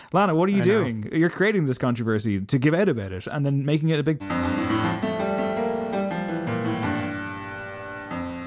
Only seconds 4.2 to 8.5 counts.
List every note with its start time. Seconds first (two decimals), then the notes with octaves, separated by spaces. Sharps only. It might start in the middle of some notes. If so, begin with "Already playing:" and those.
Already playing: G2
4.30 F2
4.43 G2
4.57 A2
4.70 A2
4.84 F3
5.03 A3
5.19 G3
5.38 A3
5.56 A#3
5.93 G3
6.11 F3
6.28 E3
6.47 A#2
6.65 A2
6.83 G2
8.11 F2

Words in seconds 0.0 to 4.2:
Lana, what are you doing? You're creating this controversy to give out about it and then making it a big